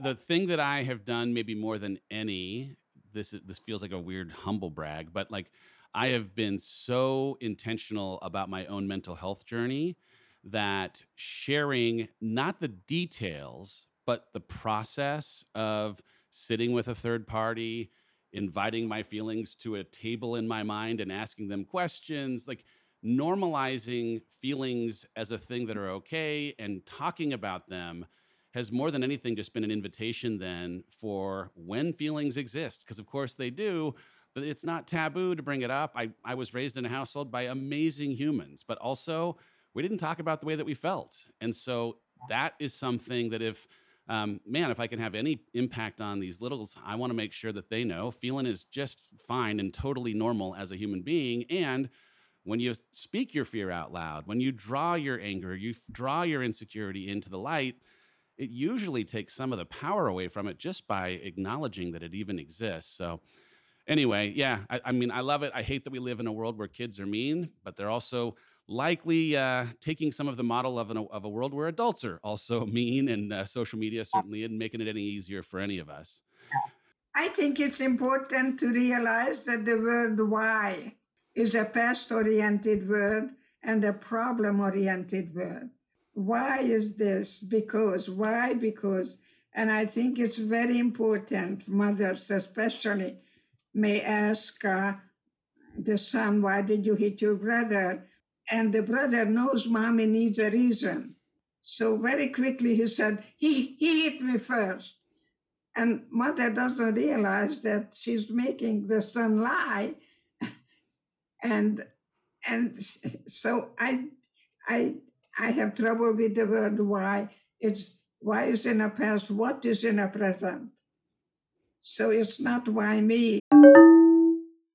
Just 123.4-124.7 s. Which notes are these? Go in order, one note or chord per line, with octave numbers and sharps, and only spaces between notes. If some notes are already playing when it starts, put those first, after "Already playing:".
D4
C#5
E4